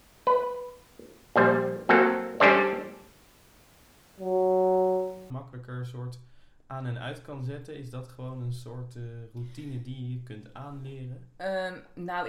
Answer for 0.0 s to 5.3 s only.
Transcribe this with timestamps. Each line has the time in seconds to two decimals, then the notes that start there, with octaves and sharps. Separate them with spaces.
0.27 B4
1.36 A#1 G3 C5
1.89 F#3 A#3 C4 A4
2.40 G3 C#4 D4 A4 C5 D5
4.20 F#3